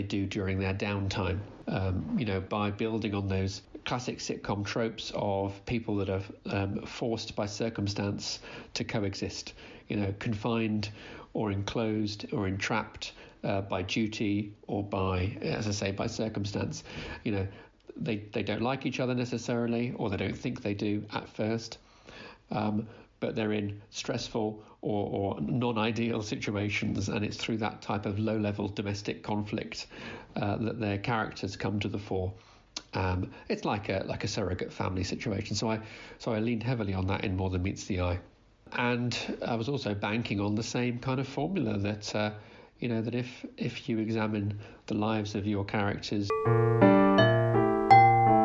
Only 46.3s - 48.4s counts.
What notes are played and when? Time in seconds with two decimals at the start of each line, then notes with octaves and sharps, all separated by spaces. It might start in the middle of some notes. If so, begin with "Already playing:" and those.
Already playing: A4
46.45 A#2
46.81 G3 D4
47.18 A#2 E5
47.54 A3 E4 G4
47.90 A#2 G5
48.27 A3 E4